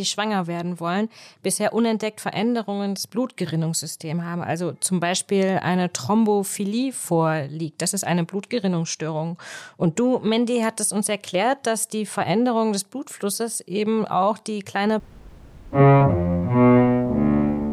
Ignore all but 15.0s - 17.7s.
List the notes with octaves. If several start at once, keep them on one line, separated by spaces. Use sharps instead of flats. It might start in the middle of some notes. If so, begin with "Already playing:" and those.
C#3
F2
B2
D2